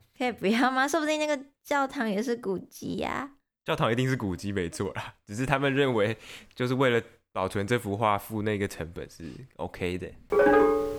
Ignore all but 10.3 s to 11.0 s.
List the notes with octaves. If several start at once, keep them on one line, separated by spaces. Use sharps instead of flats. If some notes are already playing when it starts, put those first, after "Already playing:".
G#4
C#5
D4
A4
G4